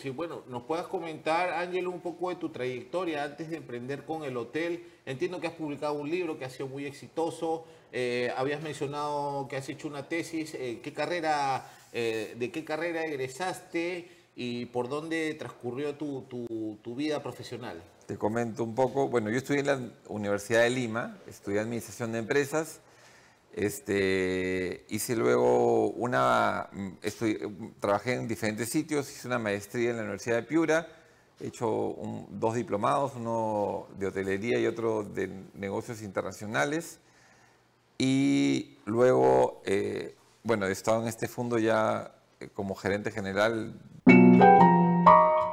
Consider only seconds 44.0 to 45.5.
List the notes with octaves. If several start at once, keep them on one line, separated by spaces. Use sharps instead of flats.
B2 F#3 F4 C#7 E7
G4 G#4 B4 F#5 G5
F3 A#5
D#5 A#5 B5 C#6 D6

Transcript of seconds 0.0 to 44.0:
sí. Bueno, nos puedas comentar, Ángelo, un poco de tu trayectoria antes de emprender con el hotel. Entiendo que has publicado un libro que ha sido muy exitoso. Eh, habías mencionado que has hecho una tesis. Eh, ¿qué carrera, eh, ¿De qué carrera egresaste y por dónde transcurrió tu, tu, tu vida profesional? Te comento un poco. Bueno, yo estudié en la Universidad de Lima, estudié Administración de Empresas este, hice luego una, trabajé en diferentes sitios, hice una maestría en la Universidad de Piura, he hecho dos diplomados, uno de hotelería y otro de negocios internacionales. Y luego, eh, bueno, he estado en este fondo ya eh, como gerente general